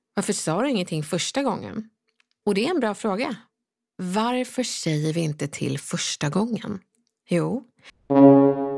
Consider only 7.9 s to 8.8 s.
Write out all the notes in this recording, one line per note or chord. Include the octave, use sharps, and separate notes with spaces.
C#3